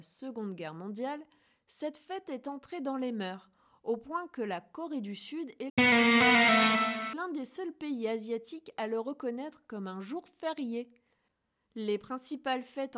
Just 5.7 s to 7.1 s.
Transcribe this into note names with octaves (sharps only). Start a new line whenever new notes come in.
B3
A#3
B3
A#3
A3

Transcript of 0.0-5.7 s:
Seconde Guerre mondiale, cette fête est entrée dans les mœurs, au point que la Corée du Sud est